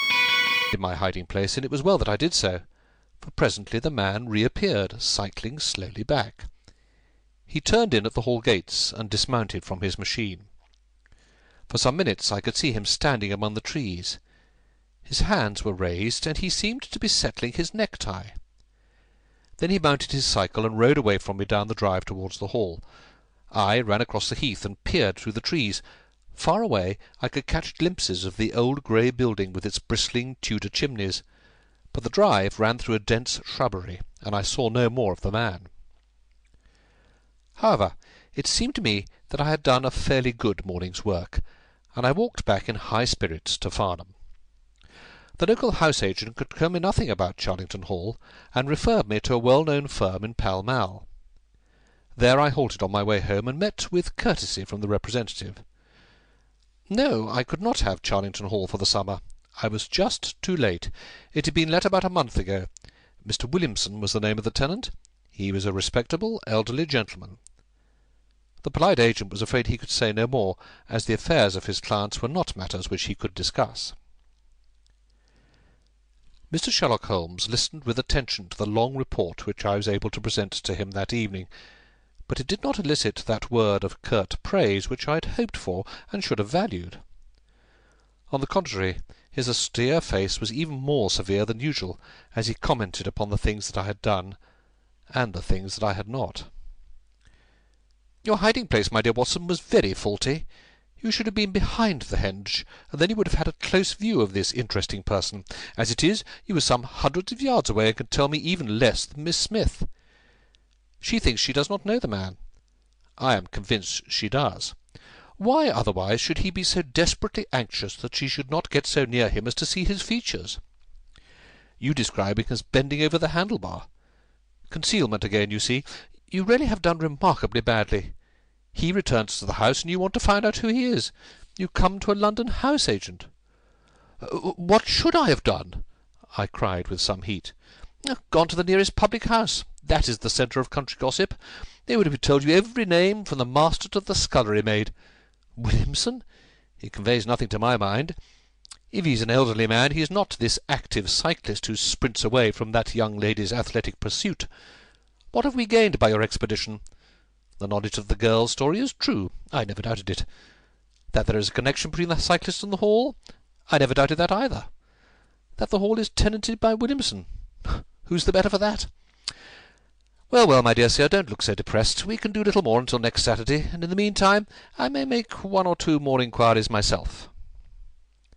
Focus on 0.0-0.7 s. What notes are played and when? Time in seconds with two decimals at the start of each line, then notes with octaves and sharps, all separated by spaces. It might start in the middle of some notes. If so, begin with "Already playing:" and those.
Already playing: C#6
0.11 B4
0.30 B4
0.47 B4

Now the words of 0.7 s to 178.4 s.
in my hiding place, and it was well that I did so, for presently the man reappeared, cycling slowly back. He turned in at the hall gates, and dismounted from his machine. For some minutes I could see him standing among the trees. His hands were raised, and he seemed to be settling his necktie. Then he mounted his cycle and rode away from me down the drive towards the hall. I ran across the heath and peered through the trees. Far away I could catch glimpses of the old grey building with its bristling Tudor chimneys, but the drive ran through a dense shrubbery, and I saw no more of the man. However, it seemed to me that I had done a fairly good morning's work, and I walked back in high spirits to Farnham. The local house agent could tell me nothing about Charlington Hall, and referred me to a well-known firm in Pall Mall. There I halted on my way home, and met with courtesy from the representative. No, I could not have Charlington Hall for the summer. I was just too late. It had been let about a month ago. Mr. Williamson was the name of the tenant. He was a respectable, elderly gentleman. The polite agent was afraid he could say no more, as the affairs of his clients were not matters which he could discuss. Mr. Sherlock Holmes listened with attention to the long report which I was able to present to him that evening, but it did not elicit that word of curt praise which I had hoped for and should have valued. On the contrary, his austere face was even more severe than usual, as he commented upon the things that I had done, and the things that I had not. "Your hiding place, my dear Watson, was very faulty. You should have been behind the hedge, and then you would have had a close view of this interesting person. As it is, you were some hundreds of yards away, and can tell me even less than Miss Smith. She thinks she does not know the man. I am convinced she does. Why, otherwise, should he be so desperately anxious that she should not get so near him as to see his features? You describe him as bending over the handle-bar. Concealment again, you see. You really have done remarkably badly. He returns to the house, and you want to find out who he is. You come to a London house agent. Uh, what should I have done? I cried with some heat. Gone to the nearest public house. That is the centre of country gossip. They would have told you every name, from the master to the scullery maid. Williamson? He conveys nothing to my mind. If he's an elderly man, he is not this active cyclist who sprints away from that young lady's athletic pursuit. What have we gained by your expedition? The knowledge of the girl's story is true. I never doubted it. That there is a connection between the cyclist and the Hall? I never doubted that either. That the Hall is tenanted by Williamson? Who's the better for that? Well, well, my dear sir, don't look so depressed. We can do little more until next Saturday, and in the meantime I may make one or two more inquiries myself.